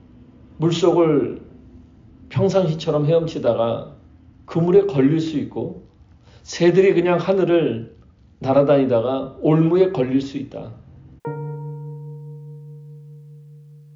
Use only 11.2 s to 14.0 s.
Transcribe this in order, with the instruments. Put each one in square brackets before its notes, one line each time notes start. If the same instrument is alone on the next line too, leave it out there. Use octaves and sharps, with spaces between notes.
[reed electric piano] D3 A#4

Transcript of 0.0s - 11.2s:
물속을 평상시처럼 헤엄치다가 그물에 걸릴 수 있고 새들이 그냥 하늘을 날아다니다가 올무에 걸릴 수 있다.